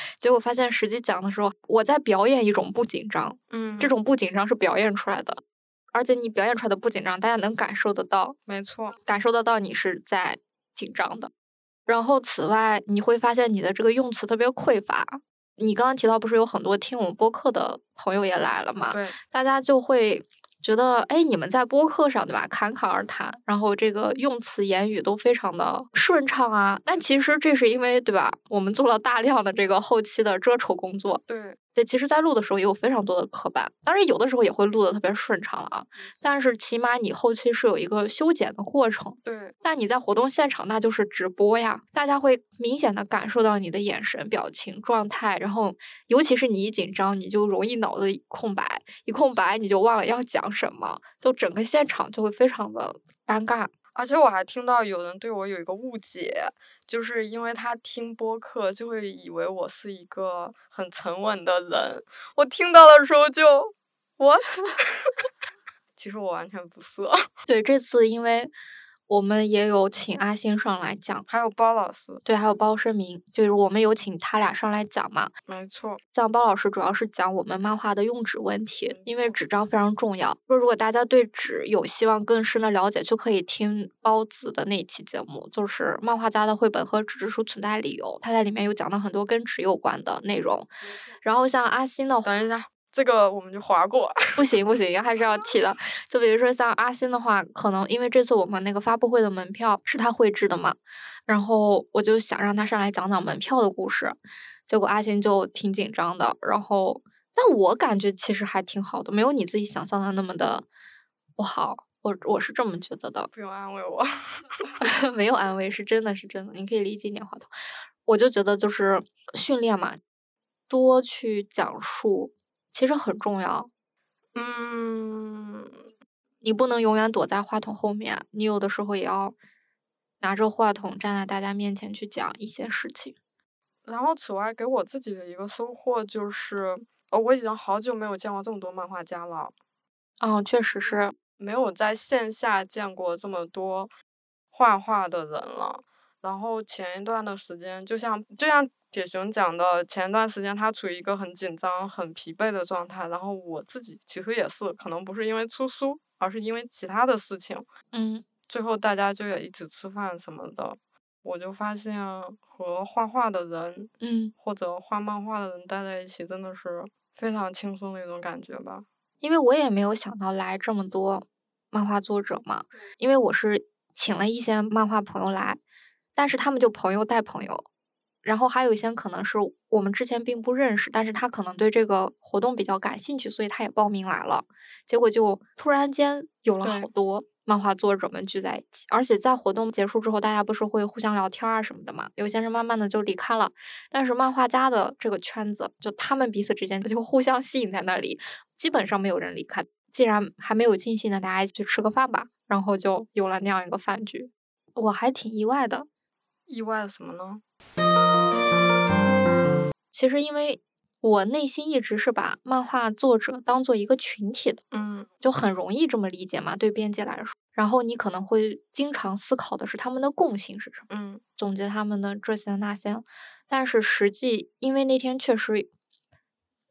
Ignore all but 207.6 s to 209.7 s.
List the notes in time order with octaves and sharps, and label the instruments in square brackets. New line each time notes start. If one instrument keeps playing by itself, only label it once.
[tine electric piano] F3 [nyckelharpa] D#5
[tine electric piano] A#4
F4
[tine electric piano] A#3 [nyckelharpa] D5
[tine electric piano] F3
A#4
[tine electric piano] G2 [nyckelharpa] C5
[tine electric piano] C4
F3
D3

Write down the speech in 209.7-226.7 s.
其实因为我内心一直是把漫画作者当做一个群体的，嗯就很容易这么理解嘛，对编辑来说。然后你可能会经常思考的是他们的共性是什么，嗯总结他们的这些那些。但是实际，因为那天确实